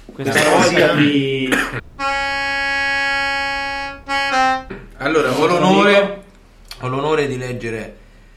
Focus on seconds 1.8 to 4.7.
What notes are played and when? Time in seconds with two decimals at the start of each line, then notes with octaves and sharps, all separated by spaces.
2.01 C#4
4.09 C#4
4.32 C4